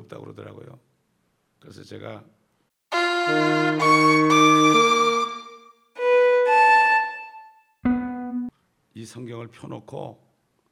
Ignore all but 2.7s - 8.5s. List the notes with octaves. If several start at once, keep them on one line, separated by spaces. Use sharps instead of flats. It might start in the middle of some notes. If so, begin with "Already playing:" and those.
F4
D#3
D#3 C#6
D6
A#3
B4
A5
B3